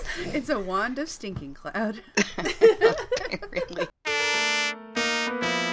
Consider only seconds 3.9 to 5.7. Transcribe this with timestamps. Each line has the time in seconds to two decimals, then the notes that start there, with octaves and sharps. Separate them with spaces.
4.06 D4 A4
4.20 A#4
4.33 A3 A4
4.96 A#3 D#4 A#4
5.26 B3 B4
5.41 F3 E4 F4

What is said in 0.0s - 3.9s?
it's a wand of stinking cloud. really